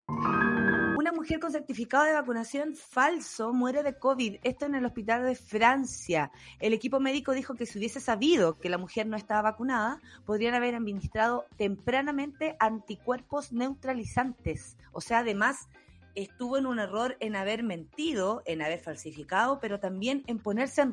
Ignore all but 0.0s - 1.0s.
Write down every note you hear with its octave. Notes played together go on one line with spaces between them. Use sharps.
D#2 C6
C#6
G3 D#6
G6
D#2 G#6
G3 G6
G#6
G3 G6